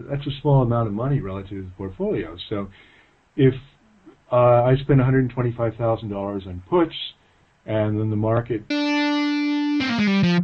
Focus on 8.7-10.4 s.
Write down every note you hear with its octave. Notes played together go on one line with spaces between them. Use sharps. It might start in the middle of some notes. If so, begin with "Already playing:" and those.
Already playing: D4
C4
A#3
G#3
G3
F3